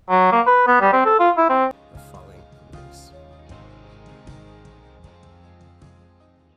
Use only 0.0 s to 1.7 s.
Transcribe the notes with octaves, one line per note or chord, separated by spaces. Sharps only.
F#3
A#3
B4
B3
G3
C4
A4
F4
E4
C4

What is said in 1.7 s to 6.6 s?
of falling from grace.